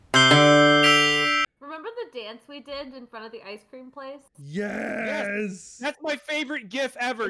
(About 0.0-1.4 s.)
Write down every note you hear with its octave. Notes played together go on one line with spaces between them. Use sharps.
C3 E6 G6 C7 G7
D3
E6 G6 B6 D7 F7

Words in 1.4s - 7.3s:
Remember the dance we did in front of the ice cream place? Yes. That's my favorite GIF ever.